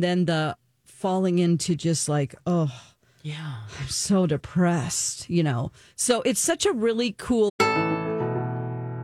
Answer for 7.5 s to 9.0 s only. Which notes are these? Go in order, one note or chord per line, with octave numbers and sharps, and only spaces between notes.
A1 A4
E3
E3
A3
B2
B2